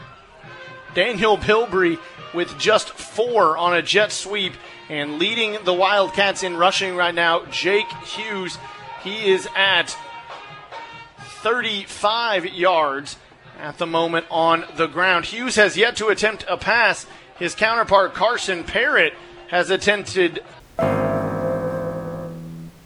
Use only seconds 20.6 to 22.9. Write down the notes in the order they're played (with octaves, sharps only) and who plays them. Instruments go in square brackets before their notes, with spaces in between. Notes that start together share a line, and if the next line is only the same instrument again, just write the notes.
[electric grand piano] G#1 E5 [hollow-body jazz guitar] E2 A#3 C#4 [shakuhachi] C5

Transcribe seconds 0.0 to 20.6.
Daniel Bilbrey with just four on a jet sweep and leading the Wildcats in rushing right now, Jake Hughes. He is at 35 yards at the moment on the ground. Hughes has yet to attempt a pass. His counterpart, Carson Parrott, has attempted